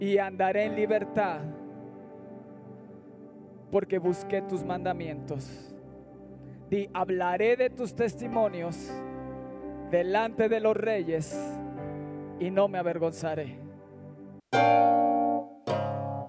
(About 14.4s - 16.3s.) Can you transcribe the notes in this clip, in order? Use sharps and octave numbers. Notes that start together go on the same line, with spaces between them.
A#2 C#4 D4 C5 F5 G5
G#2 C#3